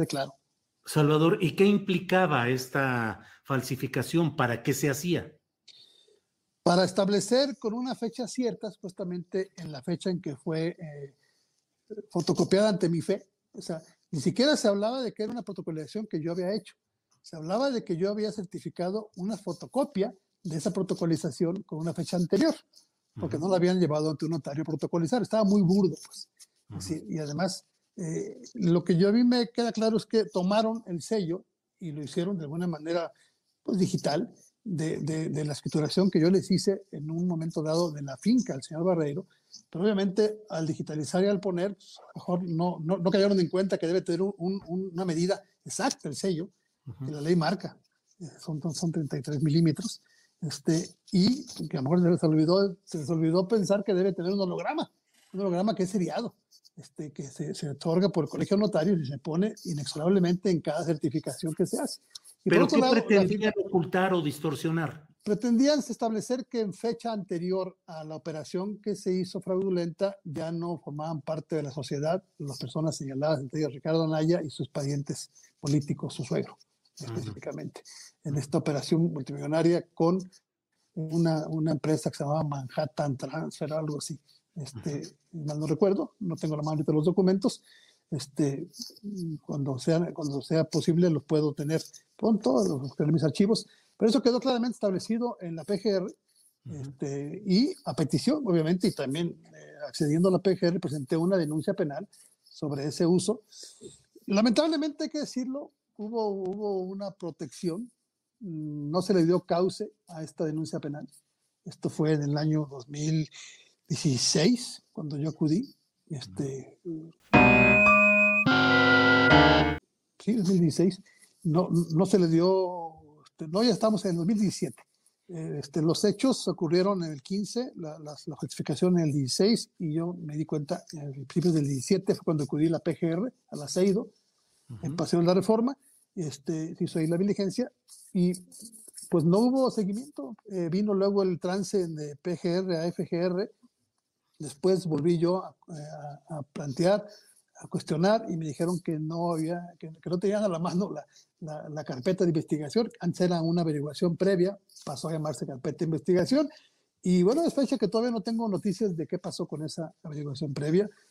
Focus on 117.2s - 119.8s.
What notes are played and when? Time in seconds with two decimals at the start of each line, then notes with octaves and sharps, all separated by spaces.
117.34 C2 B2 G3 G#3 D#7
117.86 D6
118.47 C4 F#4 F6
118.70 B4
119.30 D#2 D3 G4 D#5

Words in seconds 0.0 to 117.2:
de claro. Salvador, ¿y qué implicaba esta falsificación? ¿Para qué se hacía? para establecer con una fecha cierta, supuestamente en la fecha en que fue eh, fotocopiada ante mi fe. O sea, ni siquiera se hablaba de que era una protocolización que yo había hecho. Se hablaba de que yo había certificado una fotocopia de esa protocolización con una fecha anterior, porque no la habían llevado ante un notario a protocolizar. Estaba muy burdo, pues. y además, eh, lo que yo a mí me queda claro es que tomaron el sello y lo hicieron de alguna manera pues, digital de, la escrituración que yo les hice en un momento dado de la finca al señor Barreiro, pero obviamente al digitalizar y al poner, pues, a lo mejor no, no, no, cayeron en cuenta que debe tener una medida exacta el sello, que la ley marca, eh, son, son 33 milímetros, este, y que a lo mejor se les, olvidó, se les olvidó pensar que debe tener un holograma, un holograma que es seriado, este, que se, se otorga por el colegio de notarios y se pone inexorablemente en cada certificación que se hace. ¿Pero qué pretendían ocultar o distorsionar? pretendían establecer que en fecha anterior a la operación que se hizo fraudulenta ya no formaban parte de la sociedad las personas señaladas, entre ellos Ricardo Anaya y sus parientes políticos, su suegro específicamente, en esta operación multimillonaria con una, una empresa que se llamaba Manhattan Transfer, algo así. Este, mal no recuerdo, no tengo la mano de los documentos. Este, cuando, sea, cuando sea posible los puedo tener pronto, los, en mis archivos, pero eso quedó claramente establecido en la PGR este, y a petición, obviamente, y también eh, accediendo a la PGR, presenté una denuncia penal sobre ese uso. Lamentablemente, hay que decirlo, hubo, hubo una protección, mm, no se le dio cauce a esta denuncia penal. Esto fue en el año 2016, cuando yo acudí, este,